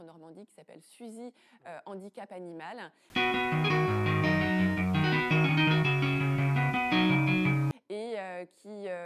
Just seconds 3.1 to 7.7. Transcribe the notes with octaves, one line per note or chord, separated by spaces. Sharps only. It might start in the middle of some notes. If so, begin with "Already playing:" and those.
B3 F#4
B3
D#3
G#4
D#3 F#4
G#2
D#3
F#2 D#4
F#3
F#2
F#2
D#3
F#4
B3
D#3 F#4
D#3 C#4
D#4
D#3 F#4
C#3 F#4
C#4
C#3
C#3
B3
B3
F#3 D#4
C#3
F#3
C#3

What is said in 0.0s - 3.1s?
Normandie qui s'appelle Suzy Handicap Animal